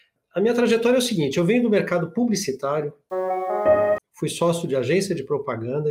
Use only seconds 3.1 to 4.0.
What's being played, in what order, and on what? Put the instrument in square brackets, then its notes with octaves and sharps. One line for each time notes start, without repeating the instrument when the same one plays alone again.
[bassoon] F#3
F#4
G#3
[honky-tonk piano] D#5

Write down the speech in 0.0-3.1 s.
A minha trajetória é o seguinte, eu venho do mercado publicitário,